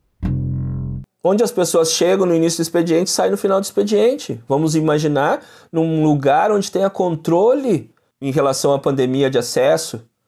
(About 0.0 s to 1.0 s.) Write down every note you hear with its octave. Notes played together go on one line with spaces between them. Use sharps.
F1 G3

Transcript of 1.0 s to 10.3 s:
onde as pessoas chegam no início do expediente e saem no final do expediente. Vamos imaginar num lugar onde tenha controle em relação à pandemia de acesso.